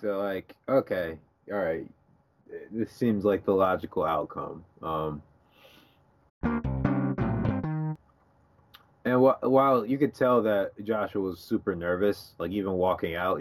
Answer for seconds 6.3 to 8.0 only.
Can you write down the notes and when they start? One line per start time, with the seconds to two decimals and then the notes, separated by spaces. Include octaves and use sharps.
6.43 D2 A#3
6.64 C2
6.85 C3 G3 C#4 D4
7.18 A#1 A2 C3 F#3
7.48 G2 C4
7.63 D#3